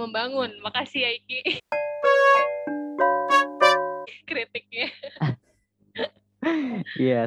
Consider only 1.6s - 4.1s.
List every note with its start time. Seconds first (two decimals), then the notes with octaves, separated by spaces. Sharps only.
1.72 D5 F#5 A5
2.03 B4 C#5
2.35 D5 F#5 A5
2.67 D4
2.99 F#4 C#5 F5 B5
3.29 D4 C#5
3.61 F#4 C#5 D5 F5 B5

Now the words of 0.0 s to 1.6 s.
membangun. Makasih ya Iki